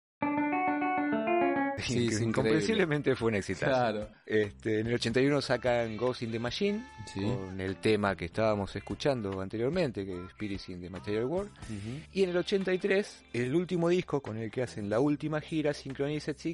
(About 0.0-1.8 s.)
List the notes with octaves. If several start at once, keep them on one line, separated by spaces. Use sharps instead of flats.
D4
D4
F#4
D4
F#4
D4
A3
F4
C#4
C#4